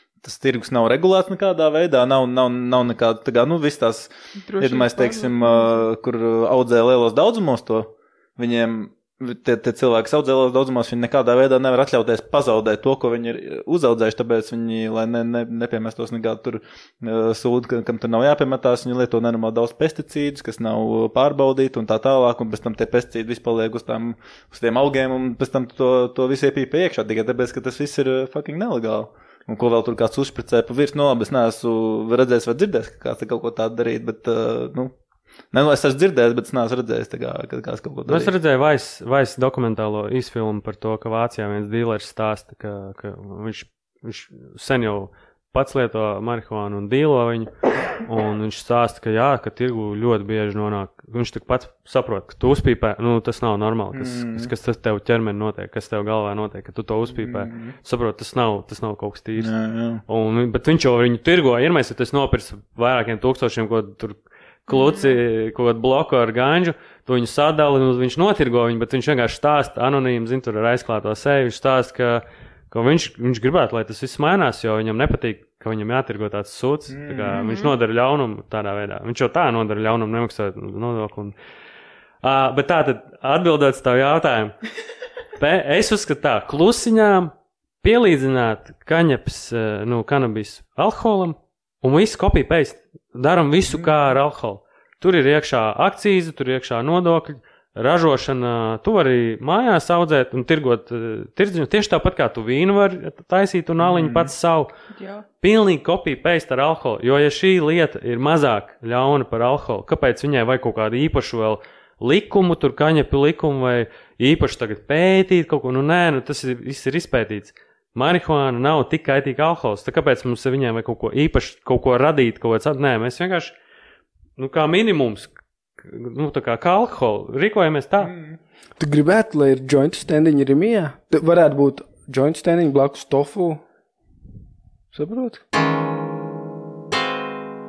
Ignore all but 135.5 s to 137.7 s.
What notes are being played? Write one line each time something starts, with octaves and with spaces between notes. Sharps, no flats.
D#3 E3 G#3 C#4 F4
G#3 C4 F#4 B4 C5 F5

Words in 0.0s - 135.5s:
tas tirgus nav regulēts nekādā veidā, nav, nav, nav nekāda, tā kā, nu, viss tās Iedomājieties, teiksim, uh, kur audzē lielos daudzumos to, viņiem tie, tie cilvēki, audzē lielos daudzumos, viņi nekādā veidā nevar atļauties pazaudēt to, ko viņi ir uzaudzējuši, tāpēc viņi, lai ne, ne, nepiemestos nekādu tur uh, sūdu, ka, kam tur nav jāpiemetās, viņi lieto nenormāli daudz pesticīdus, kas nav pārbaudīti un tā tālāk, un pēc tam tie pesticīdi vispār paliek uz, tām, uz tiem augiem, un pēc tam to, to visu iepīpē iekšā, tikai tāpēc, ka tas viss ir fucking nelegāli. Un ko vēl tur kāds uzspricēja pa virsmu, no labi, es neesmu redzējis vai dzirdējis, ka kāds kaut ko tādu darīt, bet, uh, nu, ne, nu, es esmu dzirdējis, bet es neesmu redzējis, kā, ka kāds kaut ko Nu, Es darīja. redzēju Vaisa vais dokumentālo izfilmu par to, ka Vācijā viens dīlers stāsta, ka, ka viņš, viņš sen jau pats lieto marihuānu un dīlo viņu. Un viņš stāsta, ka jā, ka tirgu ļoti bieži nonāk. Viņš tik pats saprot, ka tu uzpīpē, nu tas nav normāli, kas, Mm. mm. kas tas tev ķermenī notiek, kas tev galvā notiek, ka tu to uzpīpē. Mm. Saprot, tas nav, tas nav kaut kas tīrs. Jā, jā. Un, bet viņš jau viņu tirgo, ja mēs tas nopirks vairākiem tūkstošiem, ko tur kluci, ko bloku ar ganģu, to viņu sadala, un viņš notirgo viņu, bet viņš vienkārši stāsta anonīmi, zin, tur ar aizklāto seju, viņš stāsta, ka, ka viņš, viņš gribētu, lai tas viss mainās, jo viņam nepatīk, ka viņam jātirgo tāds sūds, tā kā viņš nodara ļaunumu tādā veidā. Viņš jau tā nodara ļaunumu, nemaksājot nodokli. Un... Uh, bet tā tad atbildot uz tavu jautājumu. Es uzskatu, tā klusiņām pielīdzināt kaņepes, eh, nu, kanabis alkoholam un visu kopiju pēc. Darām visu kā ar alkoholu. Tur ir iekšā akcijas, tur ir iekšā nodokļi, ražošana. Tu vari mājās audzēt un tirgot eh, tirdziņu. Tieši tāpat kā tu vīnu vari taisīt un aliņu mm. pats savu. Jā. Pilnīgi kopija pēc ar alkoholu. Jo, ja šī lieta ir mazāk ļauna par alkoholu, kāpēc viņai vajag kaut kādu īpašu vēl likumu, tur kaņepju likumu vai īpaši tagad pētīt kaut ko? Nu, nē, nu, tas ir, viss ir izpētīts. Marihuāna nav tik kaitīga alkohols. Tā kāpēc mums viņai vajag kaut ko īpašu, kaut ko radīt, kaut ko tādu? Nē, mēs vienkārši, nu, kā minimums, nu, tā kā, kā alkoholu, rīkojamies tā. Mm. Tu gribētu, lai ir joint standiņi Rimijā? Tu varētu būt joint standiņi blakus tofu. Saproti?